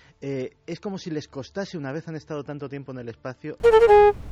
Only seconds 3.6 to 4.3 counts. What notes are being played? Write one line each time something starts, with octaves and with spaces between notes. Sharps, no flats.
A#4
A4
A#4
G#4